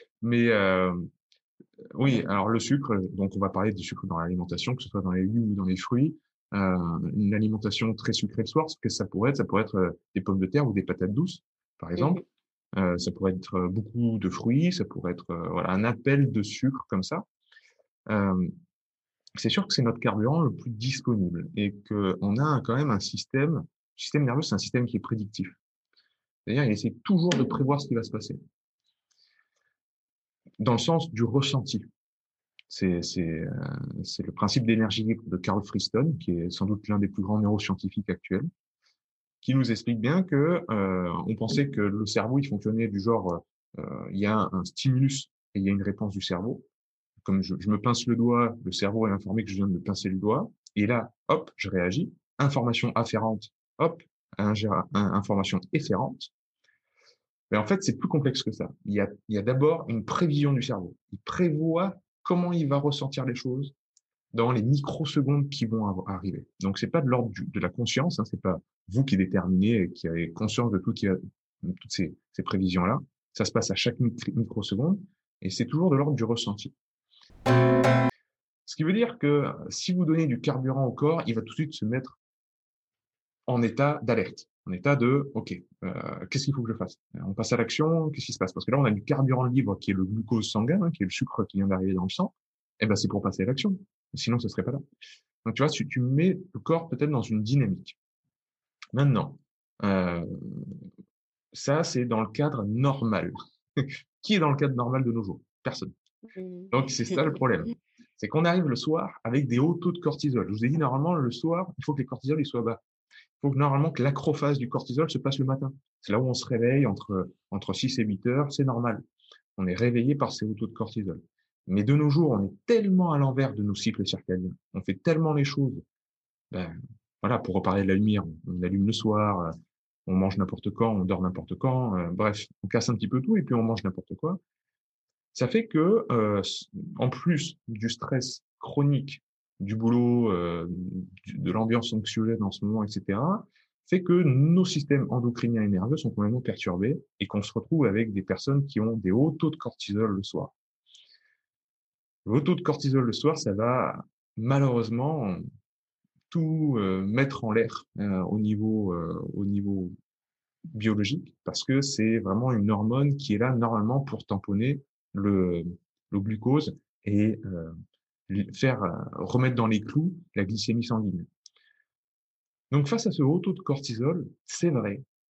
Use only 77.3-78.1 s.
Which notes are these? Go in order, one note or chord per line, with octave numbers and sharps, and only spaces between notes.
B2 A3 C4
B2 A3 C4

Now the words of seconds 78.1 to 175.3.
Ce qui veut dire que si vous donnez du carburant au corps, il va tout de suite se mettre en état d'alerte en état de OK, euh, qu'est-ce qu'il faut que je fasse? On passe à l'action, qu'est-ce qui se passe? Parce que là, on a du carburant libre qui est le glucose sanguin, hein, qui est le sucre qui vient d'arriver dans le sang. Et eh ben, c'est pour passer à l'action. Sinon, ce serait pas là. Donc, tu vois, tu, tu mets le corps peut-être dans une dynamique. Maintenant, euh, ça, c'est dans le cadre normal. qui est dans le cadre normal de nos jours? Personne. Mmh. Donc, c'est ça le problème. C'est qu'on arrive le soir avec des hauts taux de cortisol. Je vous ai dit, normalement, le soir, il faut que les cortisols ils soient bas faut que normalement que l'acrophase du cortisol se passe le matin. C'est là où on se réveille entre, entre 6 et 8 heures, c'est normal. On est réveillé par ces hauts taux de cortisol. Mais de nos jours, on est tellement à l'envers de nos cycles circadiens. On fait tellement les choses. Ben, voilà, pour reparler de la lumière, on allume le soir, on mange n'importe quand, on dort n'importe quand. Euh, bref, on casse un petit peu tout et puis on mange n'importe quoi. Ça fait que, euh, en plus du stress chronique du boulot, euh, de l'ambiance anxiogène en ce moment, etc., fait que nos systèmes endocriniens et nerveux sont complètement perturbés et qu'on se retrouve avec des personnes qui ont des hauts taux de cortisol le soir. Le taux de cortisol le soir, ça va malheureusement tout euh, mettre en l'air euh, au niveau au niveau biologique parce que c'est vraiment une hormone qui est là normalement pour tamponner le, le glucose et faire euh, remettre dans les clous la glycémie sanguine. Donc face à ce haut taux de cortisol, c'est vrai